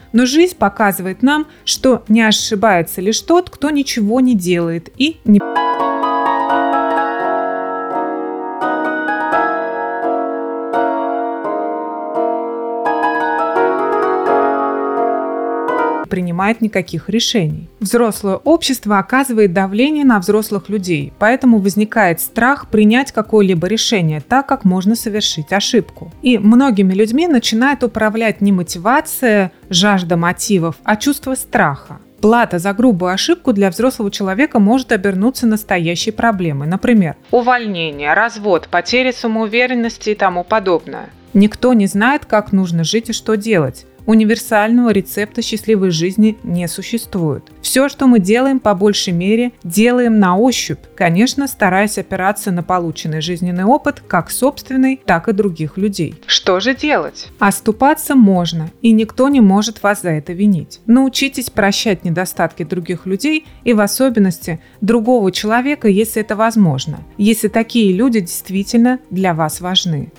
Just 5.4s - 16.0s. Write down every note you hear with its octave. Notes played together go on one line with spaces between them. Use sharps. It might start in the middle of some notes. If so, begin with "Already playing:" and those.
Already playing: A#3 C#4 E4 F#5
G#5 B5
B5
A#3 C#4 E4 A#5 C#6
B5 D#6
A#5 C#6
B5
A#3 C#4 E4 F#5 A#5
E5 G#5
A#5
E5 G#5
F#3 C#4 E4
F#3 A#3 D#4
F#3 B3 D#4 D#5 F#5
D#5 F#5
G#5
A#5
F#3 A#3 E4 E5 G#5
A#3 C#4 E4
A#3 C#4 E4 F#5 A#5
G#3 D#4
A#3 E4
A#3 D#4 G#5 B5
G#5 B5
B5
F#5 A#5
E5 G#5
F#3 C#4 E4 F#4 A#4
G#4
G#4
F#4
A#3 C#4 E4 G#4
A#3 E4
G#3 D#4 B4
A#4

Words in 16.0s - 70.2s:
принимает никаких решений. Взрослое общество оказывает давление на взрослых людей, поэтому возникает страх принять какое-либо решение, так как можно совершить ошибку. И многими людьми начинает управлять не мотивация, жажда мотивов, а чувство страха. Плата за грубую ошибку для взрослого человека может обернуться настоящей проблемой. Например, увольнение, развод, потеря самоуверенности и тому подобное. Никто не знает, как нужно жить и что делать. Универсального рецепта счастливой жизни не существует. Все, что мы делаем, по большей мере, делаем на ощупь, конечно, стараясь опираться на полученный жизненный опыт как собственный, так и других людей. Что же делать? Оступаться можно, и никто не может вас за это винить. Научитесь прощать недостатки других людей и в особенности другого человека, если это возможно, если такие люди действительно для вас важны.